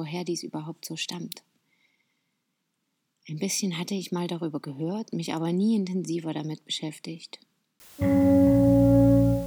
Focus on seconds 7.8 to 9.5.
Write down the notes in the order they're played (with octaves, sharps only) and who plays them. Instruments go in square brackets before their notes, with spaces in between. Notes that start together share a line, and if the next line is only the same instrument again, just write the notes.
[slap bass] F#2 A2 G3 [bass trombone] C#4
[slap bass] A#1